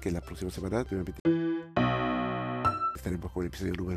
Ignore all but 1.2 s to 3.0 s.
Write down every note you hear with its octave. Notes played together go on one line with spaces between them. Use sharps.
E3
B1
E6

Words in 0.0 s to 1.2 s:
que la próxima semana nuevamente